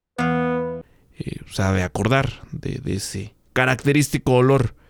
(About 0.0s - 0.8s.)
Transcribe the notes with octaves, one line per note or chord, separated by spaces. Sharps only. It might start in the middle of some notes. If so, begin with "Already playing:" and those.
E2 B3 B4 F5